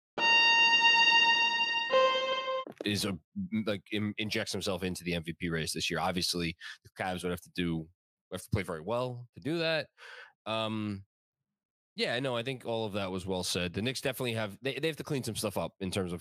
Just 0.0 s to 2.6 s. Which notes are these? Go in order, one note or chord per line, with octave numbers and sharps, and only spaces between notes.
A#5
C5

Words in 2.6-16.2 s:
is a like in, injects himself into the MVP race this year. Obviously, the Cavs would have to do have to play very well to do that. Um, yeah, no, I think all of that was well said. The Knicks definitely have they, they have to clean some stuff up in terms of